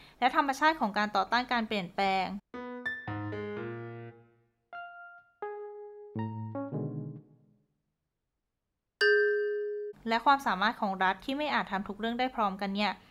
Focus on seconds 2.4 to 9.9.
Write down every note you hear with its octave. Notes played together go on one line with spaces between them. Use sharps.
B3
A6
G#2
G#3
A#2
F5 F6
G#4
A2 A#5
C#4
B2 D3 D#3 G#3
G#4 G6 A6